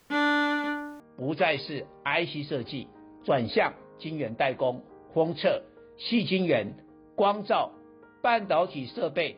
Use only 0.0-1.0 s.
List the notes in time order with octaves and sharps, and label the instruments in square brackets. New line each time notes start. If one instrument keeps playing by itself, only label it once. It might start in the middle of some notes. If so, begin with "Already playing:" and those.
[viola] D4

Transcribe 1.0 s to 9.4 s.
不再是 IC 设计，转向晶圆代工、封测、细晶圆、光罩、半导体设备